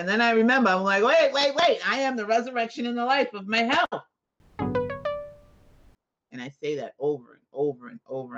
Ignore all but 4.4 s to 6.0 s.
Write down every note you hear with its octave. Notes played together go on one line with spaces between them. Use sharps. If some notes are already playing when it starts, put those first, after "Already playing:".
A1 G2 D3 F#3 B3 G#4
B4
C#5
D5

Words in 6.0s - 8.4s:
And I say that over and over and over.